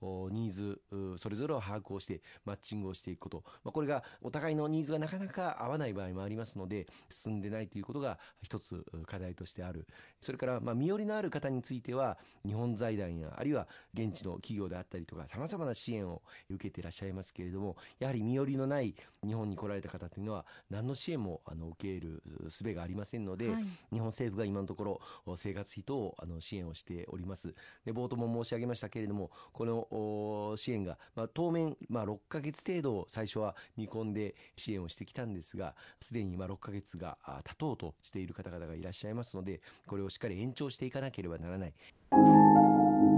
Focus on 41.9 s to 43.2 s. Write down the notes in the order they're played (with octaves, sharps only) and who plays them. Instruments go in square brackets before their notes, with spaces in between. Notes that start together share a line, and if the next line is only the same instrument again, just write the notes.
[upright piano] D#3 G#3 C4 G#5
G#5
A5
F5
F5
D#3 G#3 C4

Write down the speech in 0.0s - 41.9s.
ニーズそれぞれを把握をしてマッチングをしていくこと、まあ、これがお互いのニーズがなかなか合わない場合もありますので進んでないということが一つ課題としてある。それからまあ身寄りのある方については日本財団やあるいは現地の企業であったりとかさまざまな支援を受けていらっしゃいますけれどもやはり身寄りのない日本に来られた方というのは何の支援もあの受ける術がありませんので、はい、日本政府が今のところ生活費等をあの支援をしております。で冒頭も申し上げましたけれどもこの支援が、まあ、当面、まあ、6か月程度最初は見込んで支援をしてきたんですがすでに今6か月が経とうとしている方々がいらっしゃいますのでこれをしっかり延長していかなければならない。